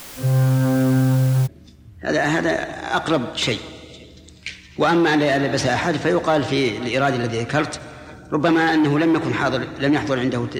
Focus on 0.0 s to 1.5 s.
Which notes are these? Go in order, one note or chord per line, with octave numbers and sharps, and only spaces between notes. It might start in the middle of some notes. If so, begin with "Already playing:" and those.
C3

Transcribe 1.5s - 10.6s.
هذا هذا أقرب شيء. وأما أن لا يلبس أحد فيقال في الإيراد الذي ذكرت ربما أنه لم يكن حاضر لم يحضر عنده